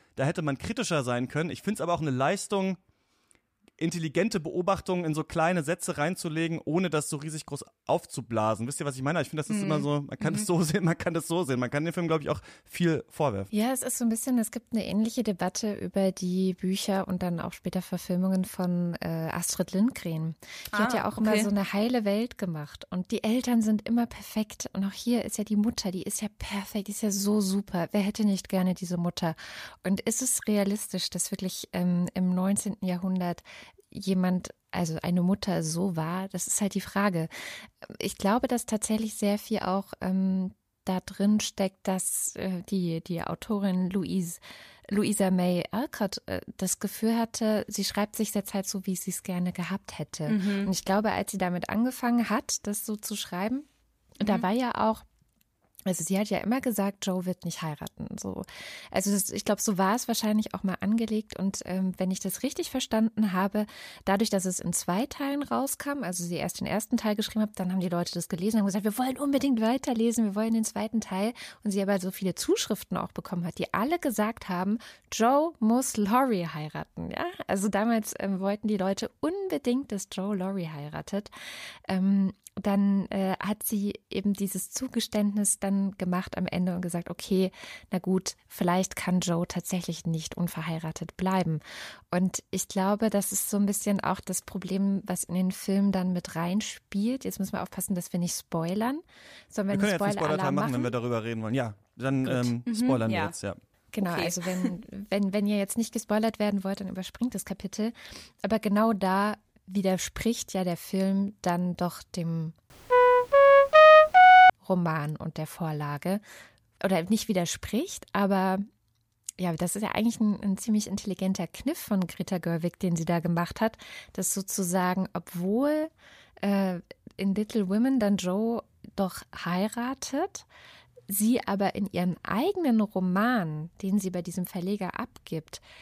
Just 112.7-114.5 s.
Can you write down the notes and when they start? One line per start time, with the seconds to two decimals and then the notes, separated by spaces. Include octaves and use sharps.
112.91 B4
113.33 C#5
113.74 D#5
114.15 F#5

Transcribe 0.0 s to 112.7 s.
da hätte man kritischer sein können. Ich finde es aber auch eine Leistung, intelligente Beobachtungen in so kleine Sätze reinzulegen, ohne das so riesig groß aufzublasen. Wisst ihr, was ich meine? Ich finde, das ist mhm. immer so, man kann es mhm. so sehen, man kann das so sehen. Man kann dem Film, glaube ich, auch viel vorwerfen. Ja, es ist so ein bisschen, es gibt eine ähnliche Debatte über die Bücher und dann auch später Verfilmungen von äh, Astrid Lindgren. Die ah, hat ja auch okay. immer so eine heile Welt gemacht und die Eltern sind immer perfekt und auch hier ist ja die Mutter, die ist ja perfekt, die ist ja so super. Wer hätte nicht gerne diese Mutter? Und ist es realistisch, dass wirklich ähm, im 19. Jahrhundert jemand, also eine Mutter so war, das ist halt die Frage. Ich glaube, dass tatsächlich sehr viel auch ähm, da drin steckt, dass äh, die, die Autorin Louise, Louisa May Alcott äh, das Gefühl hatte, sie schreibt sich jetzt halt so, wie sie es gerne gehabt hätte. Mhm. Und ich glaube, als sie damit angefangen hat, das so zu schreiben, mhm. da war ja auch also sie hat ja immer gesagt, Joe wird nicht heiraten. So, also das, ich glaube, so war es wahrscheinlich auch mal angelegt. Und ähm, wenn ich das richtig verstanden habe, dadurch, dass es in zwei Teilen rauskam, also sie erst den ersten Teil geschrieben hat, dann haben die Leute das gelesen und gesagt, wir wollen unbedingt weiterlesen, wir wollen den zweiten Teil. Und sie aber so viele Zuschriften auch bekommen hat, die alle gesagt haben, Joe muss Laurie heiraten. Ja, also damals ähm, wollten die Leute unbedingt, dass Joe Laurie heiratet. Ähm, dann äh, hat sie eben dieses Zugeständnis dann gemacht am Ende und gesagt, okay, na gut, vielleicht kann Joe tatsächlich nicht unverheiratet bleiben. Und ich glaube, das ist so ein bisschen auch das Problem, was in den Film dann mit reinspielt. Jetzt müssen wir aufpassen, dass wir nicht spoilern. Sollen wir, Wir können jetzt einen Spoiler machen, machen, wenn wir darüber reden wollen. Ja, dann ähm, Mhm. spoilern wir ja. jetzt, ja. Genau, Okay. also wenn, wenn, wenn ihr jetzt nicht gespoilert werden wollt, dann überspringt das Kapitel. Aber genau da widerspricht ja der Film dann doch dem